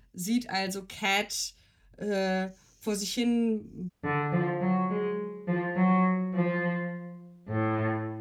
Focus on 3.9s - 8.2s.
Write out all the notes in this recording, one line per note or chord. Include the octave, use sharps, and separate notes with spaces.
D3
F3
F#3
G#3
F3
F#3
F3
A2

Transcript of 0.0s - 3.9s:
sieht also Cat äh, vor sich hin